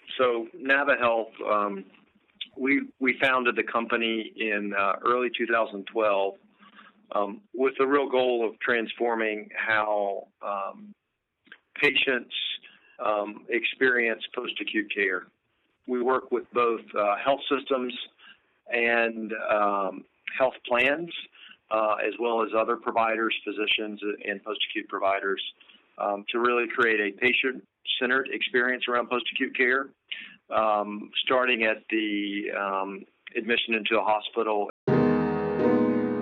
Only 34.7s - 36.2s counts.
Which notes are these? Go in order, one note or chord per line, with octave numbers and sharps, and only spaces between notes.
E2 D#3 G#3
A#2 G#3 B3 D#4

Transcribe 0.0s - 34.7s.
so NaviHealth, um, we we founded the company in uh, early 2012 um, with the real goal of transforming how um, patients um, experience post-acute care. We work with both uh, health systems and um, health plans, uh, as well as other providers, physicians, and post-acute providers, um, to really create a patient centered experience around post acute care, um, starting at the um, admission into a hospital